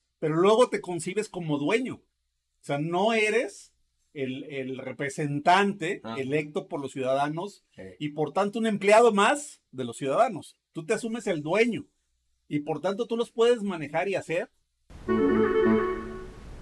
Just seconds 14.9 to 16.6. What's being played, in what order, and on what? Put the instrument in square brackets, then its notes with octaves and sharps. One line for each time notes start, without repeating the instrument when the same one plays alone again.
[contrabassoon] A2 [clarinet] F#4
[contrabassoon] F#2 [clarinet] A4
[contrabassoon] A2 [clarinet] F#4
[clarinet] A4
F#4
A4
[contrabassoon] A2 [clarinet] F#4
[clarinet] A4
F#4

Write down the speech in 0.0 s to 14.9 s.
pero luego te concibes como dueño. O sea, no eres el, el representante Ah. electo por los ciudadanos y por tanto un empleado más de los ciudadanos. Tú te asumes el dueño y por tanto tú los puedes manejar y hacer